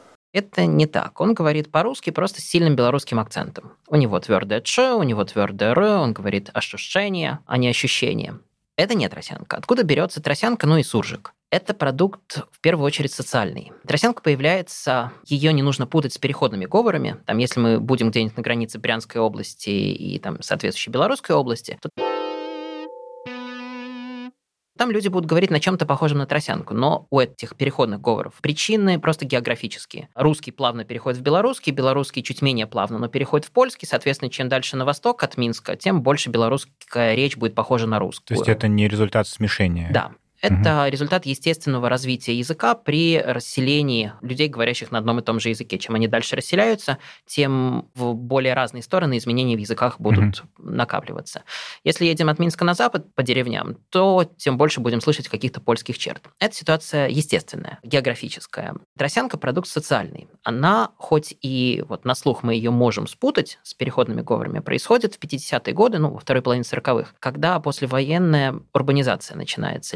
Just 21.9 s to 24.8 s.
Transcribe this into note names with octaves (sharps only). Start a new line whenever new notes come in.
D#4 F4 G4 A4 B4 C5 A5
B3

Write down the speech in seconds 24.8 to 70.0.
там люди будут говорить на чем-то похожем на тросянку. Но у этих переходных говоров причины просто географические. Русский плавно переходит в белорусский, белорусский чуть менее плавно, но переходит в польский. Соответственно, чем дальше на восток от Минска, тем больше белорусская речь будет похожа на русскую. То есть это не результат смешения? Да. Это угу. результат естественного развития языка при расселении людей, говорящих на одном и том же языке. Чем они дальше расселяются, тем в более разные стороны изменения в языках будут угу. накапливаться. Если едем от Минска на запад по деревням, то тем больше будем слышать каких-то польских черт. Это ситуация естественная, географическая. Тросянка– продукт социальный. Она, хоть и вот на слух мы ее можем спутать с переходными говорами, происходит в 50-е годы, ну, во второй половине 40-х, когда послевоенная урбанизация начинается.